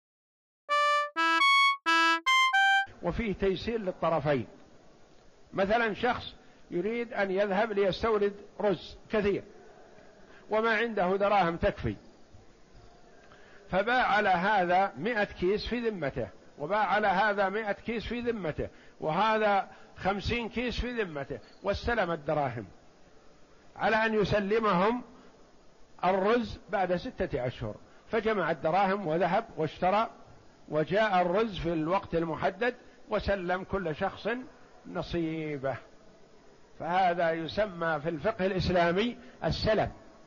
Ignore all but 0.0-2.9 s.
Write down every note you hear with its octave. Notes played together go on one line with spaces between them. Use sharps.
D5
E4
C#6
E4
C6
G5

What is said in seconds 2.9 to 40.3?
وفيه تيسير للطرفين. مثلا شخص يريد أن يذهب ليستورد رز كثير. وما عنده دراهم تكفي. فباع على هذا مئة كيس في ذمته. وباع على هذا مئة كيس في ذمته. وهذا خمسين كيس في ذمته. واستلم الدراهم. على أن يسلمهم الرز بعد ستة أشهر. فجمع الدراهم وذهب واشترى. وجاء الرز في الوقت المحدد. وسلم كل شخص نصيبه. فهذا يسمى في الفقه الإسلامي السلم